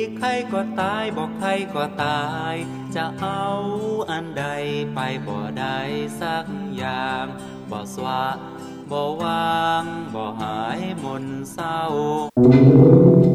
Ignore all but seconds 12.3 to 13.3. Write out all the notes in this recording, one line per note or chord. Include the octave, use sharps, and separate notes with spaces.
B2
C3
C#3
D#3
E3
F3
F#3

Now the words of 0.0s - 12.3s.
ใครก็ตายบอกใครก็ตายจะเอาอันใดไปบ่ได้สักอย่างบ่สวะบ่วางบ่หายมนเศร้า